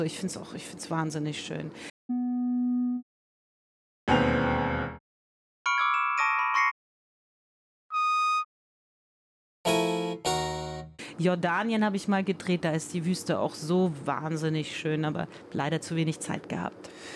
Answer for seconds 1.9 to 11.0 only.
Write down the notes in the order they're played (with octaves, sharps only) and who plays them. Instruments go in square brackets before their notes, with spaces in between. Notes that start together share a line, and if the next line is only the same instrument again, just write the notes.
[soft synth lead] B3
[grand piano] E1 D#2 B3 C4 G5 F7
[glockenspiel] B5 C#6 F6 C#7 D7
D6 E6 G#6
E7
A5 C#6 D#6 A#6 D7 D#7
B5
C6 C#6 A#6 C7 C#7
[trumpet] D#6
[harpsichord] F3 A3 E4 A#4 G#5
D#2 F#4 A#4 A#5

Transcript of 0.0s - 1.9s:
Ich finde es auch, ich finde es wahnsinnig schön.